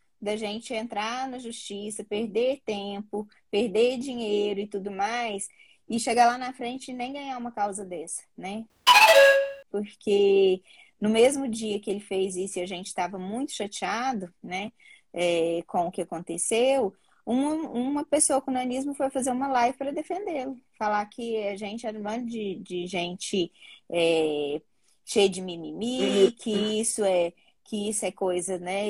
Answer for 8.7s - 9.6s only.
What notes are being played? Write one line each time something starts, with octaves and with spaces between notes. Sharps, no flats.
B5
G#5
A5
E5
C#5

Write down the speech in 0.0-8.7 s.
da gente entrar na justiça, perder tempo, perder dinheiro e tudo mais, e chegar lá na frente e nem ganhar uma causa dessa, né?